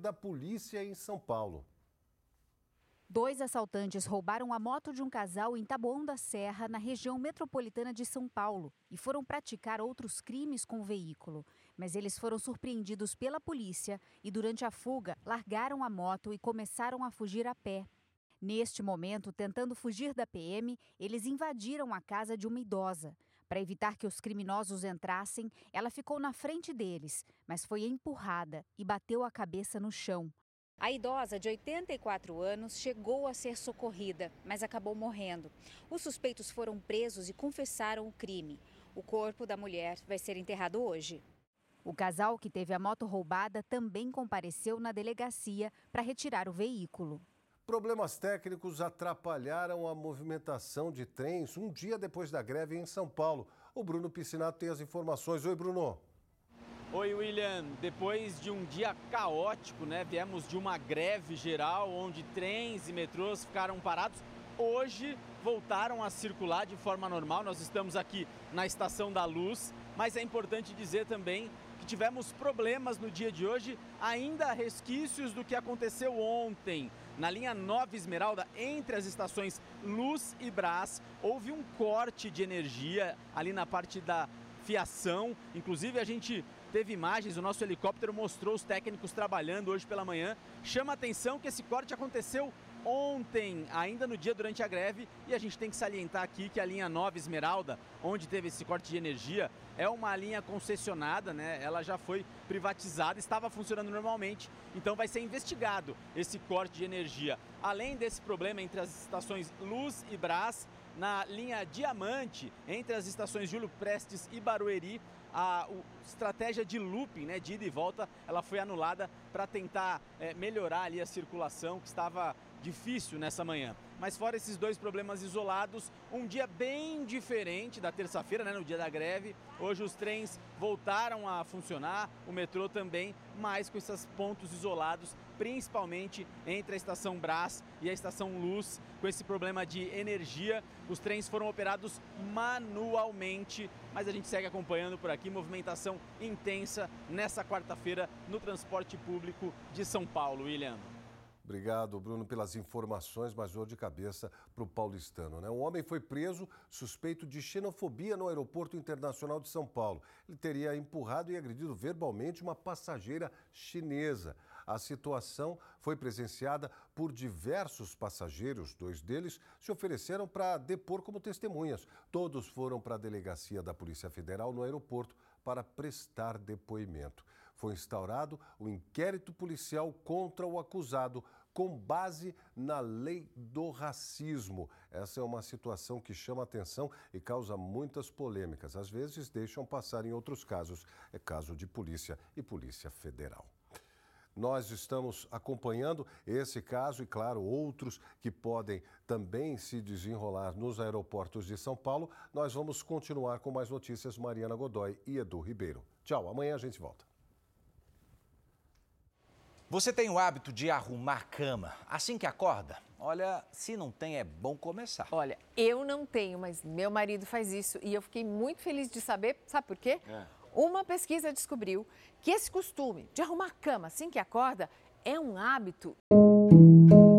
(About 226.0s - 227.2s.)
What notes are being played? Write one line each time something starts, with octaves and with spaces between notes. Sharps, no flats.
G#3
E3
G#3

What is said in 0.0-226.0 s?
da polícia em São Paulo. Dois assaltantes roubaram a moto de um casal em Taboão da Serra, na região metropolitana de São Paulo, e foram praticar outros crimes com o veículo. Mas eles foram surpreendidos pela polícia e, durante a fuga, largaram a moto e começaram a fugir a pé. Neste momento, tentando fugir da PM, eles invadiram a casa de uma idosa. Para evitar que os criminosos entrassem, ela ficou na frente deles, mas foi empurrada e bateu a cabeça no chão. A idosa de 84 anos chegou a ser socorrida, mas acabou morrendo. Os suspeitos foram presos e confessaram o crime. O corpo da mulher vai ser enterrado hoje. O casal que teve a moto roubada também compareceu na delegacia para retirar o veículo. Problemas técnicos atrapalharam a movimentação de trens um dia depois da greve em São Paulo. O Bruno Piscinato tem as informações. Oi, Bruno. Oi, William. Depois de um dia caótico, né? Viemos de uma greve geral onde trens e metrôs ficaram parados. Hoje voltaram a circular de forma normal. Nós estamos aqui na Estação da Luz, mas é importante dizer também que tivemos problemas no dia de hoje, ainda resquícios do que aconteceu ontem. Na linha Nova Esmeralda, entre as estações Luz e Brás, houve um corte de energia ali na parte da fiação. Inclusive, a gente teve imagens, o nosso helicóptero mostrou os técnicos trabalhando hoje pela manhã. Chama atenção que esse corte aconteceu ontem, ainda no dia durante a greve, e a gente tem que salientar aqui que a linha Nova Esmeralda, onde teve esse corte de energia, é uma linha concessionada, né? Ela já foi privatizada, estava funcionando normalmente, então vai ser investigado esse corte de energia. Além desse problema entre as estações Luz e Brás, na linha Diamante, entre as estações Júlio Prestes e Barueri, a, estratégia de looping, né, de ida e volta, ela foi anulada para tentar é, melhorar ali a circulação que estava difícil nessa manhã. Mas fora esses dois problemas isolados, um dia bem diferente da terça-feira, né, no dia da greve. Hoje os trens voltaram a funcionar, o metrô também, mas com esses pontos isolados, principalmente entre a estação Brás e a estação Luz, com esse problema de energia. Os trens foram operados manualmente, mas a gente segue acompanhando por aqui movimentação intensa nessa quarta-feira no transporte público de São Paulo. William. Obrigado, Bruno, pelas informações, mas dor de cabeça para o paulistano. Né? Um homem foi preso suspeito de xenofobia no Aeroporto Internacional de São Paulo. Ele teria empurrado e agredido verbalmente uma passageira chinesa. A situação foi presenciada por diversos passageiros. Dois deles se ofereceram para depor como testemunhas. Todos foram para a delegacia da Polícia Federal no aeroporto para prestar depoimento. Foi instaurado o inquérito policial contra o acusado com base na lei do racismo. Essa é uma situação que chama atenção e causa muitas polêmicas. Às vezes deixam passar em outros casos. É caso de polícia e Polícia Federal. Nós estamos acompanhando esse caso e, claro, outros que podem também se desenrolar nos aeroportos de São Paulo. Nós vamos continuar com mais notícias. Mariana Godoy e Edu Ribeiro. Tchau, amanhã a gente volta. Você tem o hábito de arrumar cama assim que acorda? Olha, se não tem, é bom começar. Olha, eu não tenho, mas meu marido faz isso e eu fiquei muito feliz de saber. Sabe por quê? É. Uma pesquisa descobriu que esse costume de arrumar cama assim que acorda é um hábito